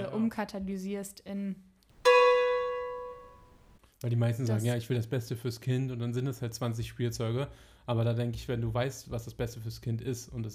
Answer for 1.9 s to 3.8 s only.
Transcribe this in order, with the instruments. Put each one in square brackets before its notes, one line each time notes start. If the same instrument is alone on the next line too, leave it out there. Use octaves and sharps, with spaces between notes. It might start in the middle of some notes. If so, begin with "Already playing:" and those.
[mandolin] B4 C#5